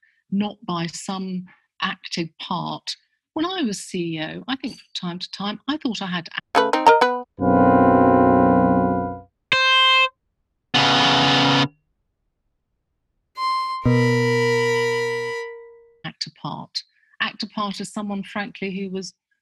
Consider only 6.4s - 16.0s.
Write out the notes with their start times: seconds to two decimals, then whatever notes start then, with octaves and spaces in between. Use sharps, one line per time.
6.55 C#3 A3 B4
6.73 C4 D#4
6.87 A#4 D#5 A#5
7.01 B3 B4
7.40 B1 F#2 C4 B4 F5
9.53 C5
10.75 C#3 B3
13.38 C6
13.85 B2 A#4 B5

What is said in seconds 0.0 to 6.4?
not by some active part. When I was CEO, I think from time to time, I thought I had to